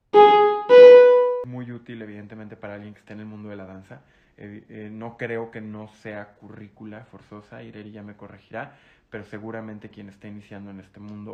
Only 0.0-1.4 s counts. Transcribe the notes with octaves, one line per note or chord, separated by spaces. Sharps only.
G#4
B4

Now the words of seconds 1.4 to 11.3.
muy útil, evidentemente, para alguien que esté en el mundo de la danza. Eh, no creo que no sea currícula forzosa, Ireri ya me corregirá, pero seguramente quien está iniciando en este mundo